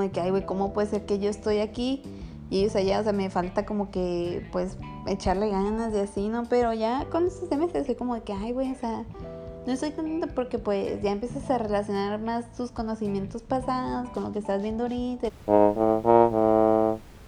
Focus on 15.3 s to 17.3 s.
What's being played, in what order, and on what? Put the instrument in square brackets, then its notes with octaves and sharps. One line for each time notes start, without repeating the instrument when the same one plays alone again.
[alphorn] G#2
A2
A#2
A2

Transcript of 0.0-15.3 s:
de que, ay, güey, ¿cómo puede ser que yo estoy aquí? Y ellos allá, o sea, me falta como que, pues, echarle ganas y así, ¿no? Pero ya con este semestre estoy como que, ay, güey, o sea, no estoy contenta porque pues ya empiezas a relacionar más tus conocimientos pasados con lo que estás viendo ahorita y